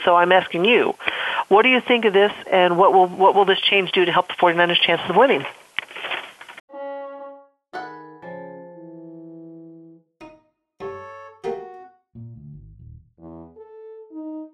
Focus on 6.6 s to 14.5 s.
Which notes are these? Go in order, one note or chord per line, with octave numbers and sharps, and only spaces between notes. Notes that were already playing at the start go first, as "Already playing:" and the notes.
C#4
D#3 G#4 A4 B4 F#5
C#3 F3 G#3
E3
D#4
G2 A4 C#5
A3 A#3 F#4 G4
A#2
D2
G#1
D#1
E2
A4
D#4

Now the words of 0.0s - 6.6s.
So I'm asking you, what do you think of this, and what will what will this change do to help the 49ers' chances of winning?